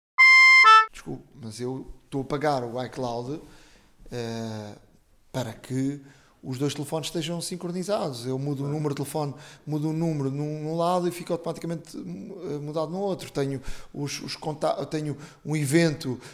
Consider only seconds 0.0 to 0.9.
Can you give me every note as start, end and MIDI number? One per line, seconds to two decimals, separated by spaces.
0.19 0.60 84
0.65 0.78 69